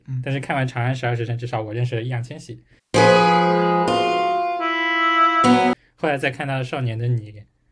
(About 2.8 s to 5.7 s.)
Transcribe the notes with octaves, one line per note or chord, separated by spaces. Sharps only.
F3 G#4 B4
G#3
F4 F#4
E4
F#3 B3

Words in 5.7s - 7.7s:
后来再看到《少年的你》，